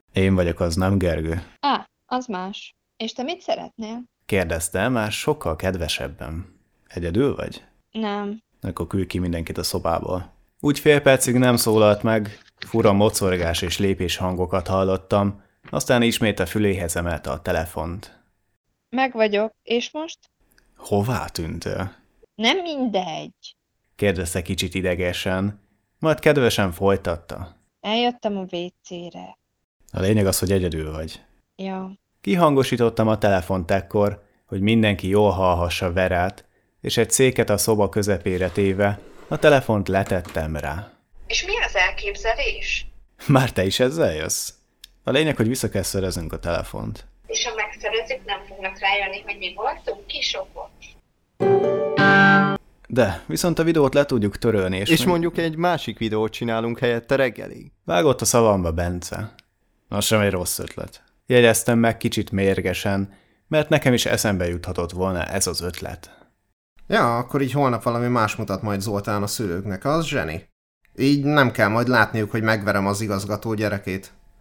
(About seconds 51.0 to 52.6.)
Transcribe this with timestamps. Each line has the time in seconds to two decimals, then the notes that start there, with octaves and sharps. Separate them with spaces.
51.40 F#3 G4 G#4
51.62 A4 D5
51.98 D3 G3 G5